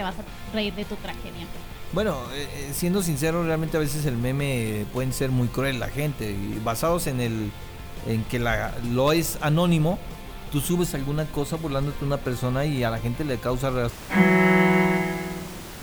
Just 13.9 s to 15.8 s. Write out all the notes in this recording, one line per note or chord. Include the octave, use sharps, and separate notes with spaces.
E3 F#3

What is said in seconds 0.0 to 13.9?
vas a reír de tu tragedia. Bueno, eh, eh, siendo sincero, realmente a veces el meme pueden ser muy cruel la gente. Y basados en el en que la, lo es anónimo, tú subes alguna cosa burlándote de una persona y a la gente le causa